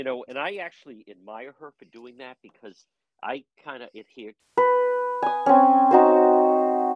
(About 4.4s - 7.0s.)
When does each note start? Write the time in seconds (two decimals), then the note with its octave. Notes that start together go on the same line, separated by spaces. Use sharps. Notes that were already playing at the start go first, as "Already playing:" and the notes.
4.57 B4
5.22 G#5 D#6
5.46 C4 C#4
5.91 D#4 F#4 C5